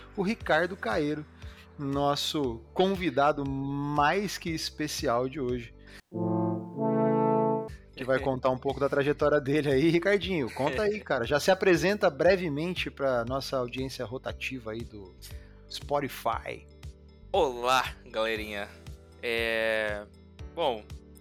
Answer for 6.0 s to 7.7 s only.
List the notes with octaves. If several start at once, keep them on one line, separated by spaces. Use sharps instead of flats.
A2 F3
C#3 E3 A3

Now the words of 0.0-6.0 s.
o Ricardo Caeiro, nosso convidado mais que especial de hoje,